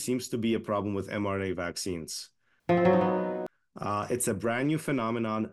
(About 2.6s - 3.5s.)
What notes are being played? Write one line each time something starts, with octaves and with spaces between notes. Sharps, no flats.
F3
C4
F#3
D#4
B3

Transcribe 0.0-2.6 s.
seems to be a problem with mRNA vaccines.